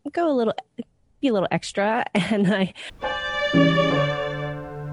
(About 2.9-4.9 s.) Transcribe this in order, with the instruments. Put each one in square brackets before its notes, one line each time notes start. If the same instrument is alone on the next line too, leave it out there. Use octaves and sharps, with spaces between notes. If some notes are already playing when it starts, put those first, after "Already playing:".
[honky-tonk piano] C5 G#5 G6 [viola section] D5
[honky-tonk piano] C#3 E3 G3
D3 C5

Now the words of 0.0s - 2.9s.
go a little be a little extra and I